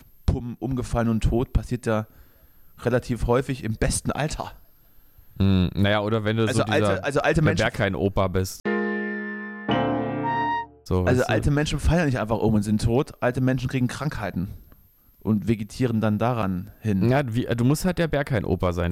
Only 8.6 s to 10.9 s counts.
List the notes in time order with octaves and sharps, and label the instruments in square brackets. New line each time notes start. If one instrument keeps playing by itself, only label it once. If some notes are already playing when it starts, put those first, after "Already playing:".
[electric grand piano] G#3 F4 A#4 [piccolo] A6
[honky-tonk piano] D2 F#7 [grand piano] A#2 C4
[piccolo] A#5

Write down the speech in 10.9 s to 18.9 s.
So, Also weißt du? alte Menschen fallen nicht einfach um und sind tot. Alte Menschen kriegen Krankheiten und vegetieren dann daran hin. Ja, wie, du musst halt der Berghain-Opa sein.